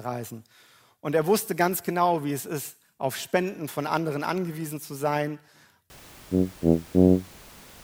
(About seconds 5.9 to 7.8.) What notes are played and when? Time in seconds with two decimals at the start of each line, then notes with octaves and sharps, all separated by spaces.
6.32 F#2
6.64 E2
6.94 F#2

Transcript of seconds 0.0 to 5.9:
Reisen. Und er wusste ganz genau, wie es ist, auf Spenden von anderen angewiesen zu sein,